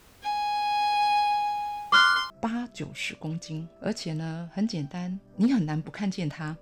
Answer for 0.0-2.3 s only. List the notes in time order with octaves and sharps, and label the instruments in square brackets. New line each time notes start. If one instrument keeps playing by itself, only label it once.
[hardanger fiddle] G#5
[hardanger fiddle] C6 [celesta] D6 F6 F#6